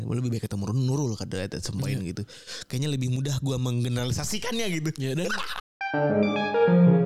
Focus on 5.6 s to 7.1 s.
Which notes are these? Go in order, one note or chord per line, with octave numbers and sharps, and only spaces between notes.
G5
D3
G#2
D6
G#5
A#4
F3
C#3